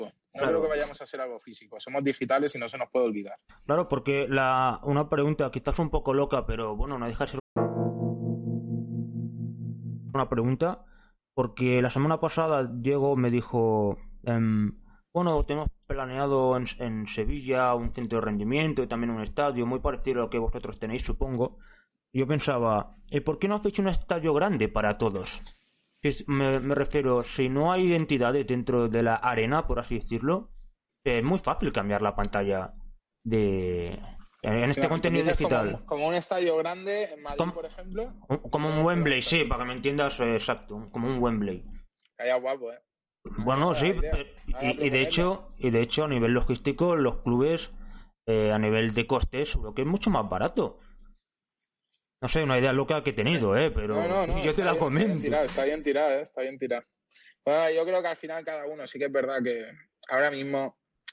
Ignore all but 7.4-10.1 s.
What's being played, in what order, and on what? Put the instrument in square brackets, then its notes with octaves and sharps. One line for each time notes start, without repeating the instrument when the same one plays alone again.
[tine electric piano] A#2 E3 A3 A#3